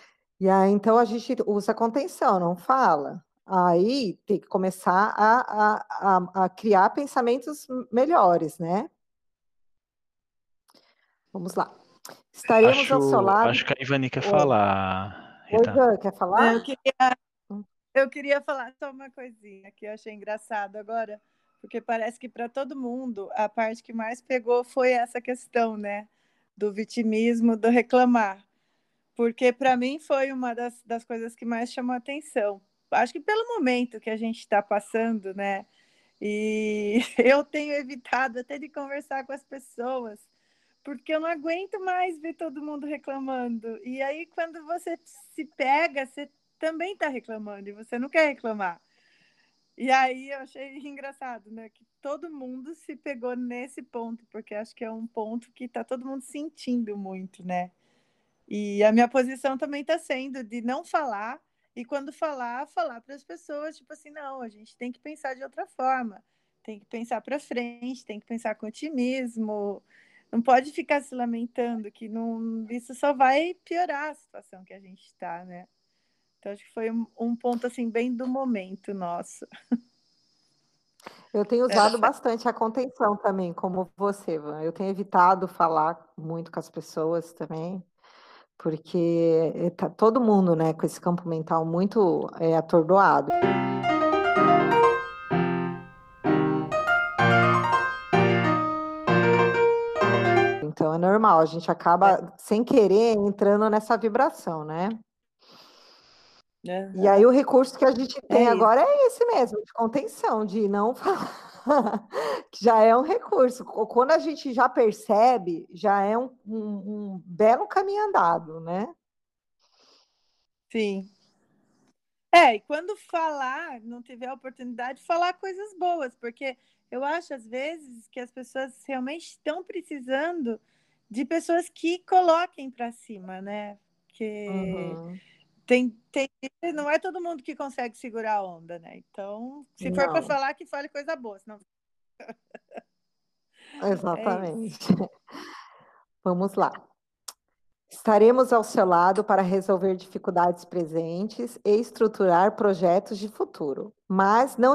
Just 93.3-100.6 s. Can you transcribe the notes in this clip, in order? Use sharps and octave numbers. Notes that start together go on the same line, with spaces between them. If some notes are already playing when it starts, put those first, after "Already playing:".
Already playing: F4 F5
C3 G3
F5
D#4 D#5
D#4 D#5
G4 G5
F5 F6
C3 D#3 G3 D#5 D#6
F4 F5
C5
A#4 A#5
C5 C6
C3 F3
C3 D#3 G3
D#5 D#6
F5 F6
A#2 F3 G5 G6
F5 F6
D#5 D#6
C6
A#5
C5 C6
A#2 F3 G4 G5
F4 F5
D#4 D#5
A#2 F3 C5
A#4
A#4
C5
A#4
D#5
A#2 G3 C5
C5
F4 F5
G4 G5